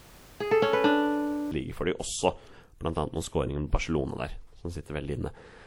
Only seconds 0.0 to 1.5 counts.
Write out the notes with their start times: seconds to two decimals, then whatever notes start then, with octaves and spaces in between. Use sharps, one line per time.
0.40 G#4
0.51 A4
0.62 C#4
0.73 B4
0.84 D4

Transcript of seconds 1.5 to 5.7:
League for de også. Annet noen skåringer med Barcelona der, som sitter veldig inne.